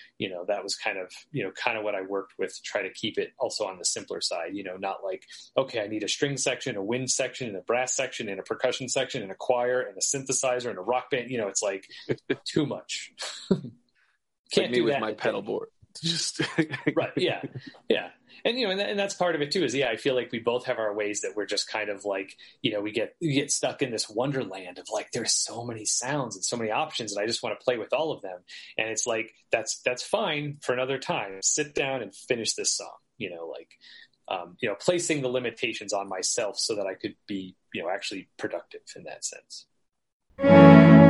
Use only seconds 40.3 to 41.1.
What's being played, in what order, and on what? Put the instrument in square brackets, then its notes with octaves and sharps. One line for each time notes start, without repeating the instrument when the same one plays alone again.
[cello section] F#2 E3 A3 C#4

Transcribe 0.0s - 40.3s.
You know, that was kind of, you know, kind of what I worked with to try to keep it also on the simpler side, you know, not like, okay, I need a string section, a wind section, and a brass section, and a percussion section, and a choir, and a synthesizer, and a rock band. You know, it's like too much. Can't like me do with that my pedal board. Just right, yeah, yeah, and you know, and, that, and, that's part of it too. Is yeah, I feel like we both have our ways that we're just kind of like you know we get we get stuck in this wonderland of like there's so many sounds and so many options, and I just want to play with all of them. And it's like that's that's fine for another time. Sit down and finish this song. You know, like um, you know, placing the limitations on myself so that I could be you know actually productive in that sense.